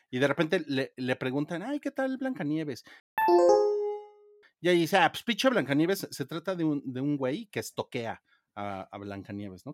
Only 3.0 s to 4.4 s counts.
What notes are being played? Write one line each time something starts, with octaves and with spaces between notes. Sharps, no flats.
A5
F4
C5
G#4